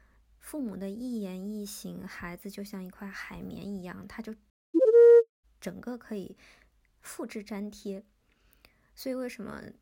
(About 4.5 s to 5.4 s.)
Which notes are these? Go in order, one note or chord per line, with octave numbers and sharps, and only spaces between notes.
E4
C5
A4
A#4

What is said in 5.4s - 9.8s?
整个可以复制粘贴。所以为什么